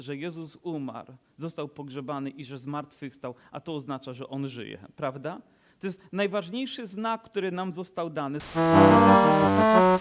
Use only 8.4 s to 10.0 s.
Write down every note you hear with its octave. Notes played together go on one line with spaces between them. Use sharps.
E3
G2
A#3
G3
D#3
G2
A3
F#3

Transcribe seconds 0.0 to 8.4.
że Jezus umarł, został pogrzebany i że zmartwychwstał, a to oznacza, że on żyje, prawda? To jest najważniejszy znak, który nam został dany.